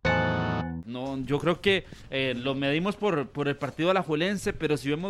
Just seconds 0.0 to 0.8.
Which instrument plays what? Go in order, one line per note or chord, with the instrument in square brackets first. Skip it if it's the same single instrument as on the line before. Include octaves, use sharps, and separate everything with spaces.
[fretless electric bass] E2 [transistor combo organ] A2 D#3 F#3 [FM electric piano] C5 G#5 [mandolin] F#5 A5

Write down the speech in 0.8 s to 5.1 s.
No, yo creo que eh, lo medimos por, por el partido alajuelense, pero si vemos